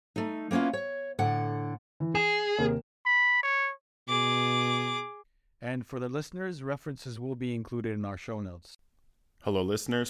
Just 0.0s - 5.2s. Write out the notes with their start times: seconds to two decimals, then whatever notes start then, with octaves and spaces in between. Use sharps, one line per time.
0.16 A3 D#4
0.51 A#3 B3 C#4 E4 F4
0.73 C#5
1.19 A2 D3 F#5
2.00 E3
2.15 G#4 E7
2.58 D#2 C3 A#4
3.06 B5
3.43 C#5
4.08 B2 G#4 D6